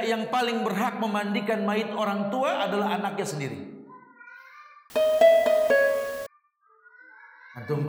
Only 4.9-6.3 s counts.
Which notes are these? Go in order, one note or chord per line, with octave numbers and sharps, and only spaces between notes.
D#5
E5
D#5
C#5